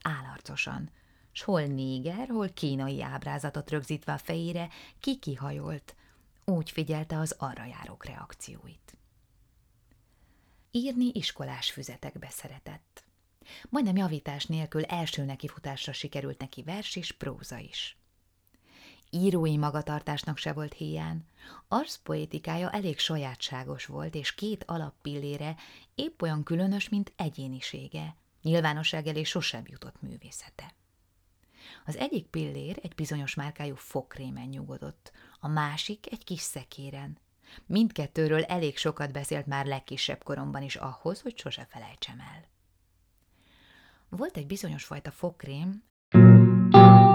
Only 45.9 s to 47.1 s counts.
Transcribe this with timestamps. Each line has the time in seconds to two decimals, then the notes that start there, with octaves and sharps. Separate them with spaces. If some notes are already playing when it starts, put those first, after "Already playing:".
46.14 A#2 F#3
46.74 A#2 F#3 G4